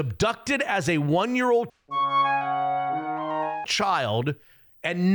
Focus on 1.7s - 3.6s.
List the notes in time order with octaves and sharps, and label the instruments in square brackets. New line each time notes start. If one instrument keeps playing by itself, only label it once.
[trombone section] C#3 [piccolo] C#6
[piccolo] C#6
G#5
F#5
[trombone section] D#3
[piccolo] C6
A#5
G#5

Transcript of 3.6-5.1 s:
child and